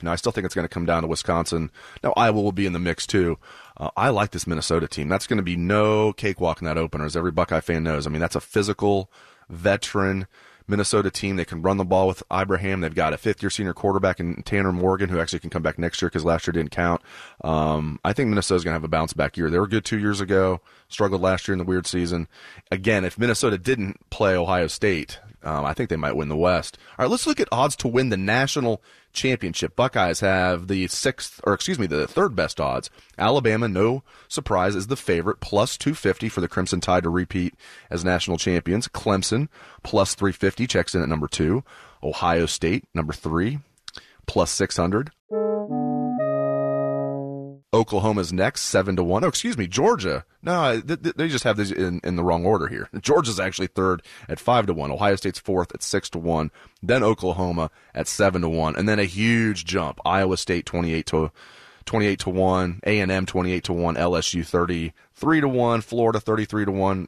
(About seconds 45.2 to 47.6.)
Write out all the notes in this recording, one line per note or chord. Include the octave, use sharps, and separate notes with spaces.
G#3 A4
D3 B3
C#3 D#5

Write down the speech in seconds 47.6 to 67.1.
Oklahoma's next, 7 to 1. Oh, excuse me, Georgia. No, they just have these in, in the wrong order here. Georgia's actually third at 5 to 1. Ohio State's fourth at 6 to 1. Then Oklahoma at 7 to 1. And then a huge jump. Iowa State 28 to 28 to 1, A&M 28 to 1, LSU 33 to 1, Florida 33 to 1,